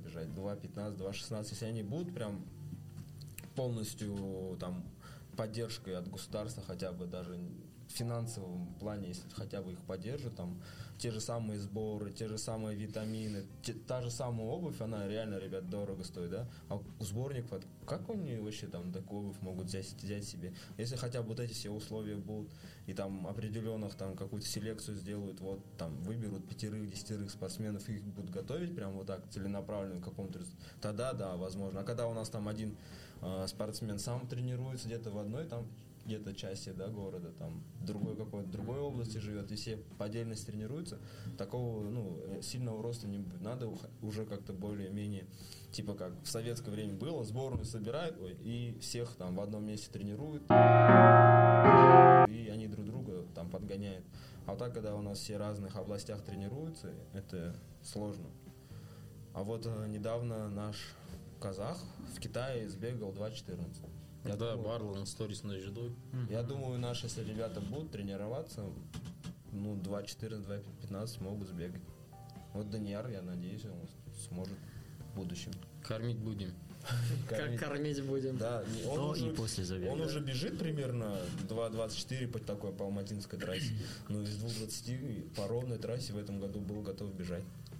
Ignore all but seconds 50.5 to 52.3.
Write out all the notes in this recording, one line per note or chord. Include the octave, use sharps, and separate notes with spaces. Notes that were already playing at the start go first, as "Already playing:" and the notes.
Already playing: A#2 F#3 D#4
A#2 F#3
C3 F3 G#4
G#4
F#4